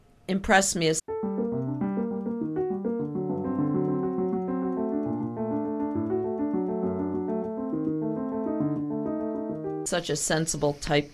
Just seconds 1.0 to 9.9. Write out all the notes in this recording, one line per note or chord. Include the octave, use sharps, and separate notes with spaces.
A4
G3
A#3
C3
D4
G3
A#3
G3
A#3
D#3
F#4
G3
A#3
D3
F#3
G2
C4
D3
F#3
C4
F#4
F#3
F#3
C4
F#4
A3
D4
A#2
A#2
A3
D4
A3
D4
A2
F#4
A3
D4
F#3
A3
F#2
D4
F#3
A3
A3
C4
D#3
D#3
A3
C4
A3
D#4
D3
D3
A3
D#4
A3
D#4
D#3
G4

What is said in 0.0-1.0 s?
impressed me as